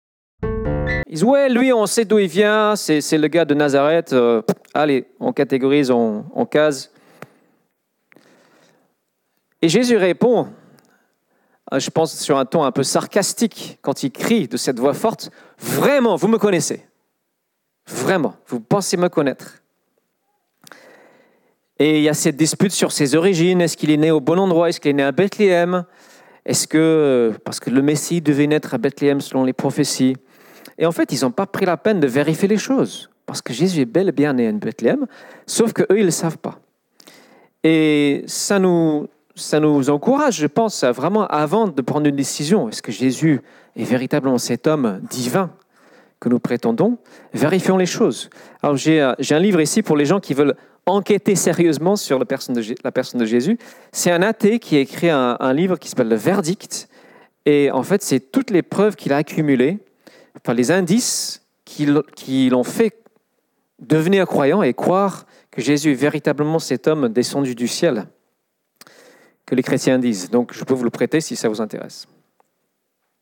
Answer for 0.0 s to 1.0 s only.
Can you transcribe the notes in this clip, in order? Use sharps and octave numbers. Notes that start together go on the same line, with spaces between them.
D1 G1 A3
D2
A6 B6 C7